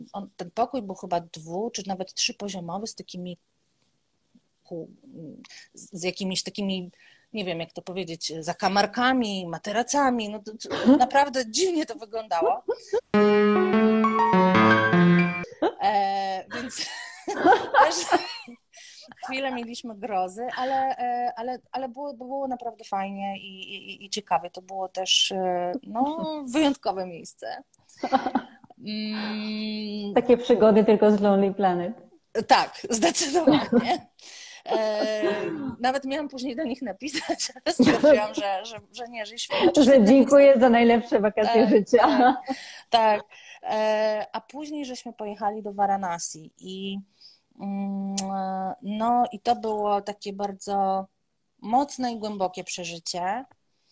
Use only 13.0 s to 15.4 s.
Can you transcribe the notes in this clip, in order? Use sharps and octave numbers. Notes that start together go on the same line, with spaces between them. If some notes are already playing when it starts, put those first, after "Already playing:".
G#3
F#4
A3
C#6
A#5
F#3
A2
G6
F3
D7